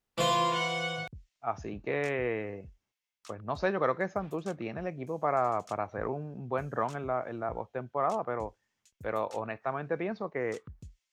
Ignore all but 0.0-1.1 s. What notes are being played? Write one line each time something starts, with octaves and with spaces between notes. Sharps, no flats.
E3 F4 C5
F#5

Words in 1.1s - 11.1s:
Así que, pues no sé, yo creo que Santurce tiene el equipo para, hacer un buen run en la, en la postemporada, pero, pero honestamente pienso que